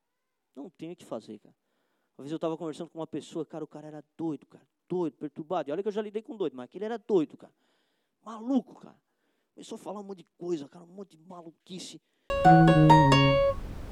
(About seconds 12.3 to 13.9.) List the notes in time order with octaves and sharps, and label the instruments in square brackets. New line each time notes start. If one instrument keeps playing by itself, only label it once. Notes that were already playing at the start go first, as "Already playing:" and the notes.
Already playing: [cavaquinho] C#5
[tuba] E3 [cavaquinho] F#5
[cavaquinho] C#5
[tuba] D#3
[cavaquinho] A#5
[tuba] C#3
[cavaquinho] C#5